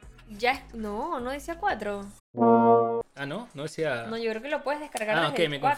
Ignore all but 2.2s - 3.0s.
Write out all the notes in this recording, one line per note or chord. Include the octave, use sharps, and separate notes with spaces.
A#2 A#3